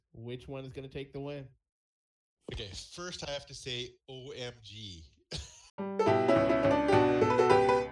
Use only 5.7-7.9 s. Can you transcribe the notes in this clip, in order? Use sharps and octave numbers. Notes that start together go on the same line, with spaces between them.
G3
A4
B2 E4 G4
C#4 E4
C#2
C#4 E4
C#2 C#4
D4
G4
B2 D4 F#4
B2 A4
B4
F#4 A4
C#2 G4 B4
B4